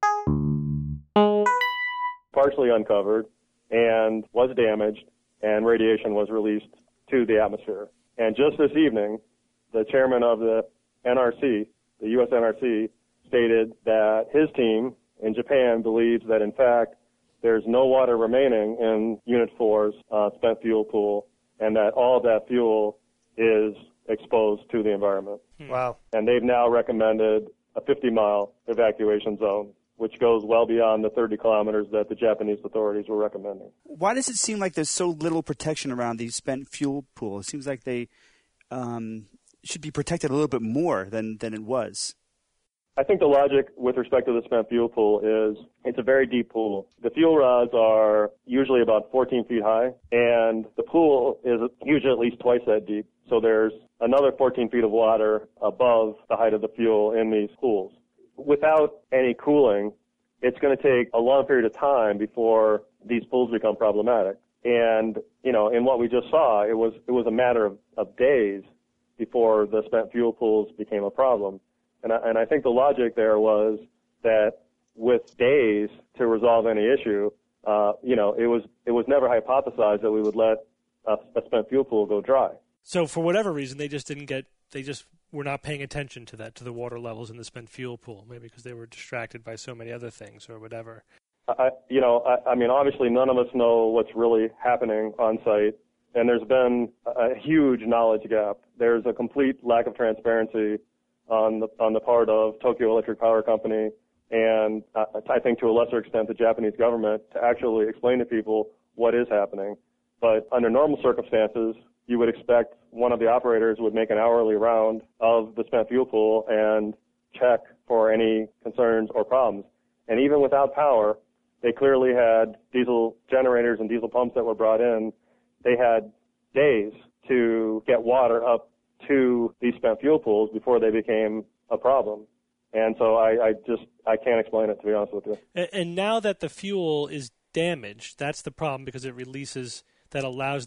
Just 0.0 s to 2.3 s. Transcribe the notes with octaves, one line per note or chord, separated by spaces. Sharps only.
G#4
D2
G#3
B4
B5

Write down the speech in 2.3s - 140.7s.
partially uncovered, and was damaged, and radiation was released to the atmosphere. And just this evening, the chairman of the NRC, the U.S. NRC, stated that his team in Japan believes that in fact there's no water remaining in Unit 4's uh, spent fuel pool and that all that fuel is exposed to the environment. Wow. And they've now recommended a 50 mile evacuation zone which goes well beyond the 30 kilometers that the Japanese authorities were recommending. Why does it seem like there's so little protection around these spent fuel pools? It seems like they um, should be protected a little bit more than, than it was. I think the logic with respect to the spent fuel pool is it's a very deep pool. The fuel rods are usually about 14 feet high, and the pool is usually at least twice that deep. So there's another 14 feet of water above the height of the fuel in these pools without any cooling it's going to take a long period of time before these pools become problematic. And, you know, in what we just saw, it was, it was a matter of, of days before the spent fuel pools became a problem. And I, and I think the logic there was that with days to resolve any issue, uh, you know, it was, it was never hypothesized that we would let a, a spent fuel pool go dry. So for whatever reason, they just didn't get. They just were not paying attention to that, to the water levels in the spent fuel pool. Maybe because they were distracted by so many other things or whatever. I, you know, I, I mean, obviously, none of us know what's really happening on site, and there's been a huge knowledge gap. There's a complete lack of transparency on the on the part of Tokyo Electric Power Company, and uh, I think to a lesser extent the Japanese government to actually explain to people what is happening. But under normal circumstances, you would expect one of the operators would make an hourly round of the spent fuel pool and check for any concerns or problems. And even without power, they clearly had diesel generators and diesel pumps that were brought in. They had days to get water up to these spent fuel pools before they became a problem. And so I, I just I can't explain it to be honest with you. And, and now that the fuel is damaged, that's the problem because it releases that allows